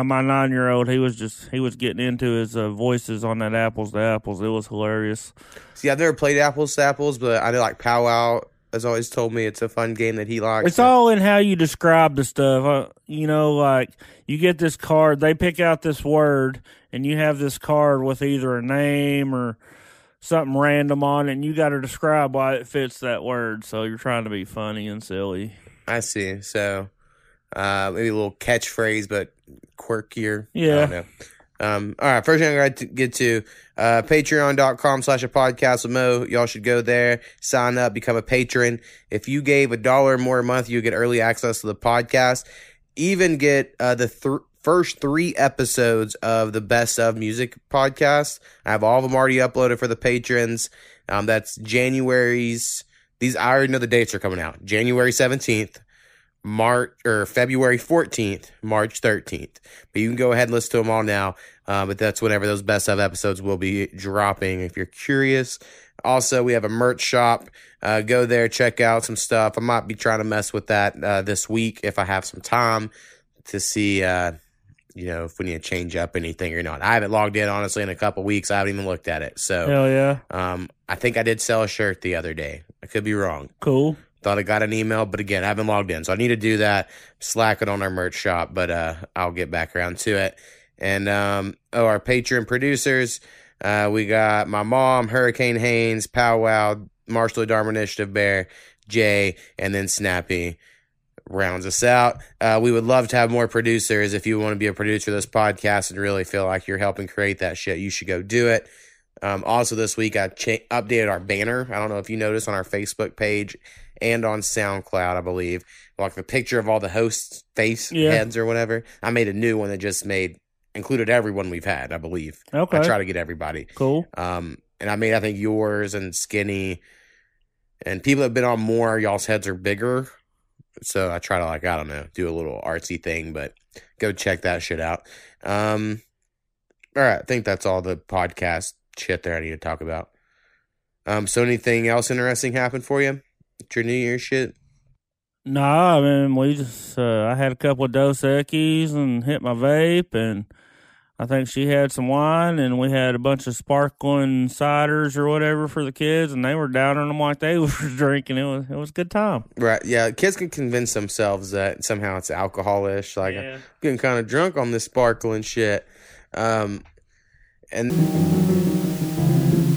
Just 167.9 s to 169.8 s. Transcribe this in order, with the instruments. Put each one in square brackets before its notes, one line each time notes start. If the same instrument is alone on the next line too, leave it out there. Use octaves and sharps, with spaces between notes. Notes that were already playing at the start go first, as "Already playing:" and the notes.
Already playing: [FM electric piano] E3 [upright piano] F#3
[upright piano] D#3
[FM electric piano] E3
[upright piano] F#2 [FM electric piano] F3
[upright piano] F#3
[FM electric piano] F3 [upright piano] F#3
[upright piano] D#3
D#3
D#3
[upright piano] C#2 [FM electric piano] E3
[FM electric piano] F3
[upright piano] C3 [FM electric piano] E3
[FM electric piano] C#3 [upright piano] F3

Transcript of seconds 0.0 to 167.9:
my nine year old, he was just he was getting into his uh, voices on that apples to apples. It was hilarious. See, I've never played apples to apples, but I did like Powwow has always told me it's a fun game that he likes. It's all in how you describe the stuff. Uh, you know, like you get this card, they pick out this word, and you have this card with either a name or something random on it, and you got to describe why it fits that word. So you're trying to be funny and silly. I see. So uh, maybe a little catchphrase, but quirkier. I Yeah. Um, all right. First thing I got to get to uh, patreon.com slash a podcast with Mo. Y'all should go there, sign up, become a patron. If you gave a dollar more a month, you get early access to the podcast. Even get uh, the th- first three episodes of the Best of Music podcast. I have all of them already uploaded for the patrons. Um, that's January's. These I already know the dates are coming out. January seventeenth, March or February 14th, March 13th. But you can go ahead and listen to them all now. Uh, but that's whenever those best of episodes will be dropping. If you're curious, also we have a merch shop. Uh, go there, check out some stuff. I might be trying to mess with that uh, this week if I have some time to see. Uh, you know if we need to change up anything or not. I haven't logged in honestly in a couple weeks. I haven't even looked at it. So Hell yeah, um, I think I did sell a shirt the other day. I could be wrong. cool. Thought I got an email, but again, I haven't logged in. So I need to do that. Slack it on our merch shop, but uh, I'll get back around to it. And um, oh, our Patreon producers, uh, we got my mom, Hurricane Haynes, Powwow, Marshall Dharma Initiative Bear, Jay, and then Snappy rounds us out. Uh, we would love to have more producers. If you want to be a producer of this podcast and really feel like you're helping create that shit, you should go do it. Um, also, this week I cha- updated our banner. I don't know if you noticed on our Facebook page and on SoundCloud, I believe, like the picture of all the hosts' face Yeah. heads or whatever. I made a new one that just made included everyone we've had. I believe. Okay, I try to get everybody. cool. Um, and I made I think yours and Skinny, and people that have been on more. Y'all's heads are bigger, so I try to like I don't know do a little artsy thing, but go check that shit out. Um, all right, I think that's all the podcast shit there I need to talk about. Um, so anything else interesting happened for you? Your New Year's shit? Nah, I mean, we just, uh, I had a couple of Dos Equis and hit my vape, and I think she had some wine, and we had a bunch of sparkling ciders or whatever for the kids, and they were downing them like they were drinking. It was, it was a good time. Right, yeah. Kids can convince themselves that somehow it's alcoholish. Like I'm getting kind of drunk on this sparkling shit. Um, and